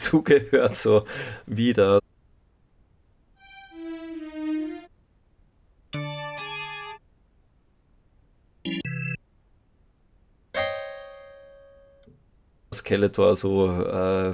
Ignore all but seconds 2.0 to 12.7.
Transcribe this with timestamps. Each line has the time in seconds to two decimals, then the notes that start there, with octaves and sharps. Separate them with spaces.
3.34 G5
3.70 E4
4.09 D#4
4.53 F4
5.94 D3 D5 A5 D6 C#7
6.38 G#4
8.65 F3 G3 C#4 E4
8.85 C3 E3
10.55 C5 C#5 D#5 G5 C6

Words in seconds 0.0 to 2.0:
zugehört, so wie der